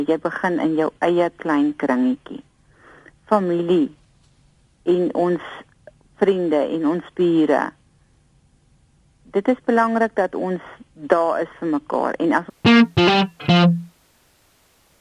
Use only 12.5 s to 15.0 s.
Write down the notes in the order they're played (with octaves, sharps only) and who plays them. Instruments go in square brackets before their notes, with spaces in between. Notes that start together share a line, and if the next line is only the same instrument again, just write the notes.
[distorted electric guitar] A#3
F3
G3
F3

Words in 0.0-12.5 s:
Jy begin in jou eie klein kringetjie. Familie en ons vriende en ons bure. Dit is belangrik dat ons daar is vir mekaar en as